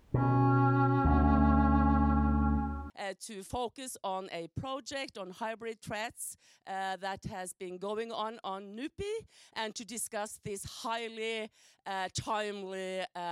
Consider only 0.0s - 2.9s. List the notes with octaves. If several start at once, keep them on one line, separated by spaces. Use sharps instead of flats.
B2 C#4
D2